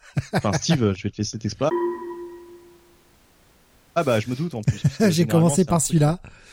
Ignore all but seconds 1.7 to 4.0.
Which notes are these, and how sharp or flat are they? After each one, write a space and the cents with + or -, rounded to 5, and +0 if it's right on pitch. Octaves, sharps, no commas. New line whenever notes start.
F4 -10